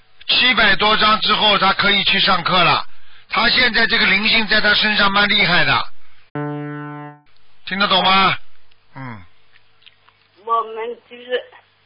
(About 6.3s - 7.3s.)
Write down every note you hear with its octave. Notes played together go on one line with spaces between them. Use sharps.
D3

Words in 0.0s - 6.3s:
七百多章之后，他可以去上课了。他现在这个灵性在他身上蛮厉害的，